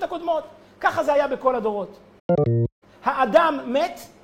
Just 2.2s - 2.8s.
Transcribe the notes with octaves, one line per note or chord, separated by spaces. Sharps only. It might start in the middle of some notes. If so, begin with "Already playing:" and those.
F3
D3
A#2